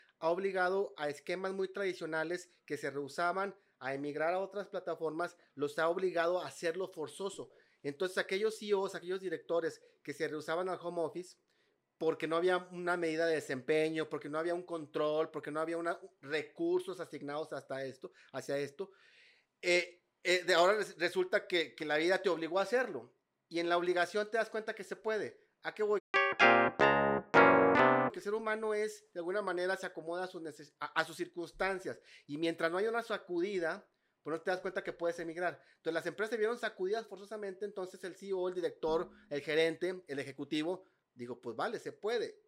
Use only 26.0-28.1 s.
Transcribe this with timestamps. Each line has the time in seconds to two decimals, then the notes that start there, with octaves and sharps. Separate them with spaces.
26.14 G4 C#5
26.40 A#2 C4 G4 F5 G#5
26.80 C#2 G#3 A5 A#5
27.34 F#2 A#2 E3 F3 A#3 C#4
27.75 C3 B3 D4